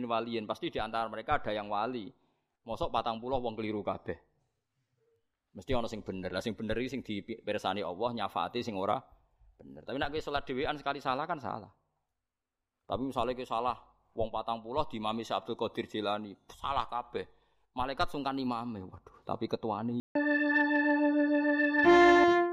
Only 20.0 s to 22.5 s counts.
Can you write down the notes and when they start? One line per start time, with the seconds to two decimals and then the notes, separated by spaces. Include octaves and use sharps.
20.15 D4 A5
21.86 F4